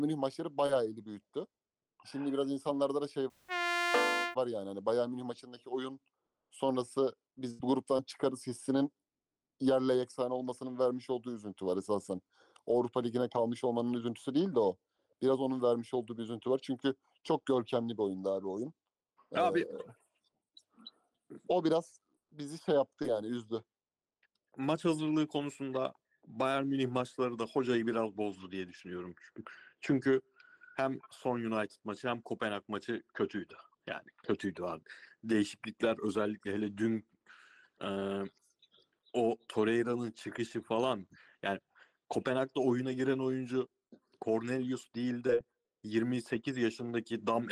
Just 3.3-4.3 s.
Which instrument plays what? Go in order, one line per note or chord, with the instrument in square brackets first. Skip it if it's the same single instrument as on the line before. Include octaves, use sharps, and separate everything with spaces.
[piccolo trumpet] F4
[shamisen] A3 B3 D4